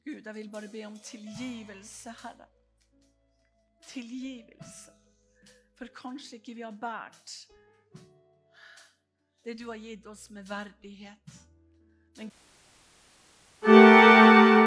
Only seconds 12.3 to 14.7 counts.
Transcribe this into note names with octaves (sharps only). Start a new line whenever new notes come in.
A3 G4 A#4 F#5 A5